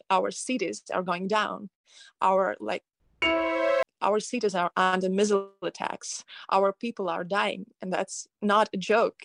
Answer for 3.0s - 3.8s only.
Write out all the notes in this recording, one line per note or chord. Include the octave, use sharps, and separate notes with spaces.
E4 C5 C#5 E5 C#7 F7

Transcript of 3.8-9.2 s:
our cities are under missile attacks our people are dying and that's not a joke